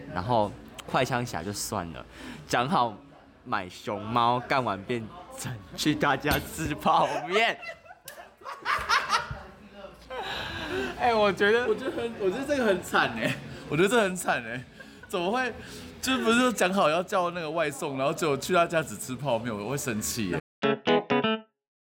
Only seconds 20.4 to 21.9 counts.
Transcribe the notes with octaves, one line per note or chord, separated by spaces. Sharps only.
C#3 A3
E3 G#3 B3
C#3 B3
A3